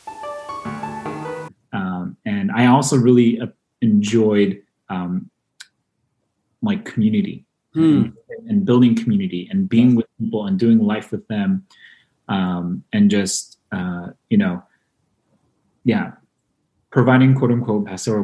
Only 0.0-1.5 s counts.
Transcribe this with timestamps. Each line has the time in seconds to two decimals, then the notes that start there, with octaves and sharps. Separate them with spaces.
0.07 A5
0.23 D5
0.49 C#6
0.65 D2
0.83 A5
1.06 D#3
1.25 B4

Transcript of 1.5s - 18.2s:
Um, and I also really uh, enjoyed um, like community Hmm. and building community and being with people and doing life with them um, and just uh, you know yeah providing quote unquote pastoral